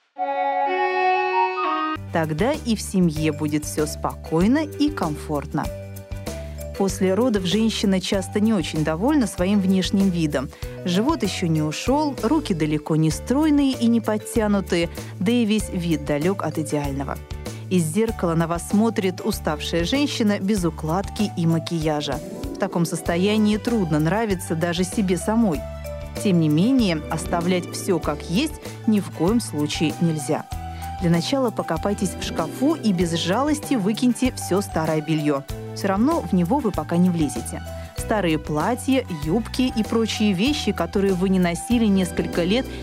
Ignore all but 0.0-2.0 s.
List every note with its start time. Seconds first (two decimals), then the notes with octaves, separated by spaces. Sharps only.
0.18 C#4 F#5
0.27 G#5
0.36 F#5
0.44 G#5
0.53 F#5
0.61 G#5
0.68 F#4 F#5
0.78 G#5
0.86 F#5
0.95 G#5
1.04 F#5
1.16 G#5
1.32 A#5
1.57 D#6
1.64 D#4 C#6
1.71 D#6